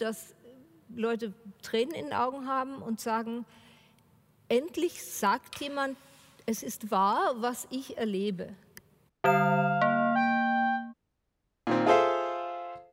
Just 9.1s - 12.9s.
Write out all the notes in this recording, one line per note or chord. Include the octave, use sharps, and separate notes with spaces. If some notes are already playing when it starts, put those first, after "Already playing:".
D3 G3 F5 E7
A#3
G5
A#2 D#3 C4
F4 G#4 A4 C5 E5 F5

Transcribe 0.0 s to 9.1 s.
dass Leute Tränen in den Augen haben und sagen, endlich sagt jemand, es ist wahr, was ich erlebe.